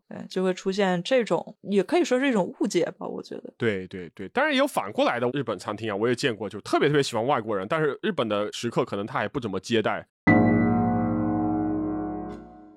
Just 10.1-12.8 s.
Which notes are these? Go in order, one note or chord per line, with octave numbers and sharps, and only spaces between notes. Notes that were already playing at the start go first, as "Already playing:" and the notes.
A#1 G#2 B6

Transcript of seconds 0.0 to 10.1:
哎，就会出现这种，也可以说是一种误解吧。我觉得，对对对，当然也有反过来的日本餐厅啊，我也见过，就特别特别喜欢外国人，但是日本的食客可能他也不怎么接待。